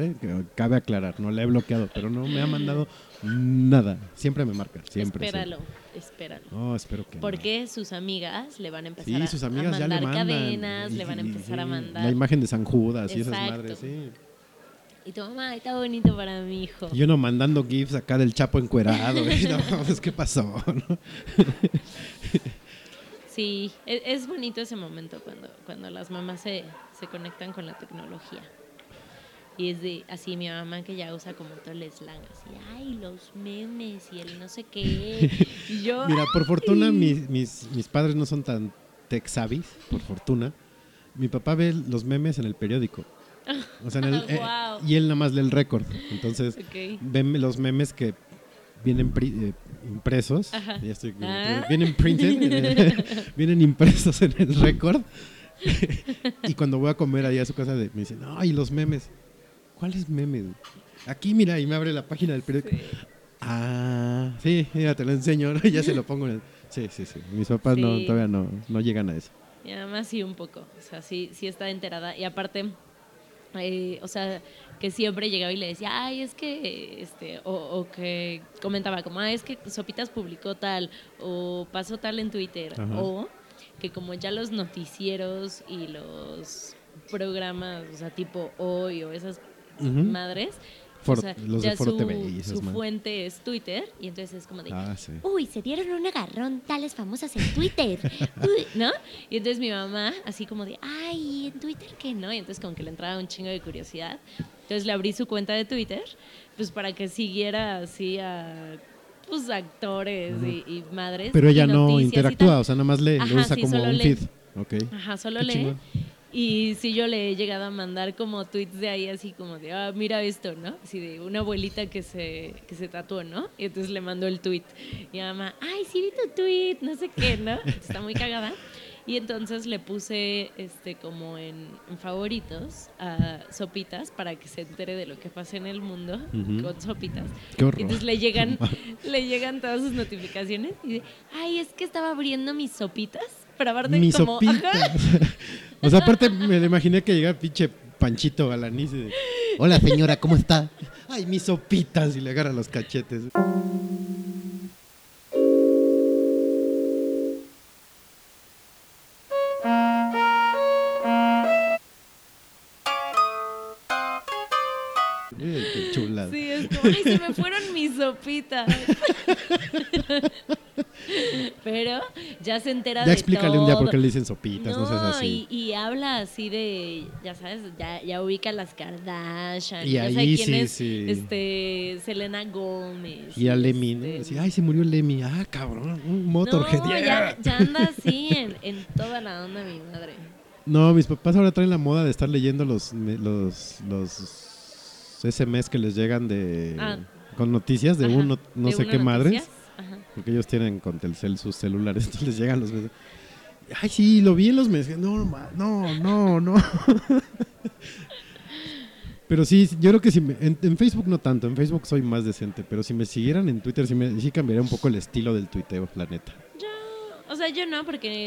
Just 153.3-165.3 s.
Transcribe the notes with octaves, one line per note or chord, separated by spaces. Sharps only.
F#3 G3 F4
C#4 E4 G4 A4 C5 D5
C#5
A#3
A#4
C#5
A#3
E5
C#4 G#4 F5 D6
A3 D#6
C4 D#5 F5 F#5
G#4 C#5
C5 D5 D#6
E5 F#5 C#6 D#6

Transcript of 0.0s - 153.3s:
¿eh? Cabe aclarar, no le he bloqueado, pero no me ha mandado nada. Siempre me marca, siempre. espéralo, siempre. espéralo. No, espero que no. Porque sus amigas le van a empezar Sí, a, sus a amigas ya mandar le mandan. cadenas, Y- le van a y- empezar a mandar. La imagen de San Judas y esas madres, sí. Y tu mamá, está bonito para mi hijo. Y uno mandando gifs acá del Chapo encuerado. no, pues, ¿qué pasó? ¿no? Sí, e- es, bonito ese momento cuando, cuando las mamás se, se conectan con la tecnología. Y es de así mi mamá que ya usa como todo el slang, así, ay, los memes y el no sé qué. Y yo, Mira, por fortuna mis, mis, mis padres no son tan tech savvy, por fortuna. Mi papá ve los memes en el periódico. O sea, en el, eh, Guau. y él nada más lee el récord. Entonces, Ok. ven los memes que vienen pri- eh, impresos. Ajá. Ya estoy- Ah. Vienen printed, vienen impresos en el récord. y cuando voy a comer ahí a su casa, de- me dicen, ay, los memes. ¿Cuáles memes? Aquí, mira, y me abre la página del periódico. Ah, sí, mira, te lo enseño, ¿no? ya se lo pongo en el... Sí, sí, sí. Mis papás no, todavía no, no llegan a eso. Mi mamá sí un poco, o sea, sí, sí está enterada. Y aparte, eh, o sea, que siempre llegaba y le decía, ay, es que, este, o, o que comentaba como, ah, es que Sopitas publicó tal, o pasó tal en Twitter, Ajá. o que como ya los noticieros y los programas, o sea, tipo hoy o esas madres, For- o sea, los de ya Foro su, TV y esas su fuente es Twitter, y entonces es como de, Ah, sí. Uy, se dieron un agarrón tales famosas en Twitter. Uy, ¿no? Y entonces mi mamá, así como de, ay, en Twitter que no. Y entonces como que le entraba un chingo de curiosidad. Entonces le abrí su cuenta de Twitter, pues para que siguiera así a pues actores y, y madres. Pero ella no interactúa, o sea, nada más lee, lo Ajá, usa sí, como un feed. Ok. Ajá, solo Qué lee. Y sí, yo le he llegado a mandar como tweets de ahí, así como de, ah, mira esto, ¿no? Así de una abuelita que se, que se tatuó, ¿no? Y entonces le mandó el tweet. Y mi mamá, ay, sí vi tu tweet, no sé qué, ¿no? Está muy cagada. Y entonces le puse este como en, en favoritos a Sopitas para que se entere de lo que pasa en el mundo con Sopitas. Qué horror. Y entonces le llegan, le llegan todas sus notificaciones y dice, ay, es que estaba abriendo mis sopitas. Pero aparte Mis como, ajá, o sea, aparte me lo imaginé que llegaba pinche Panchito Galaniz Hola señora, ¿cómo está? Ay, mis sopitas. Y le agarra los cachetes.